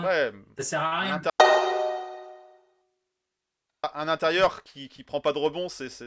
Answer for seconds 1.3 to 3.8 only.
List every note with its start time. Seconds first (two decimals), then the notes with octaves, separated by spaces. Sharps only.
1.40 F#4 G4 D#5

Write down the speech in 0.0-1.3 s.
Ouais, ça sert à rien.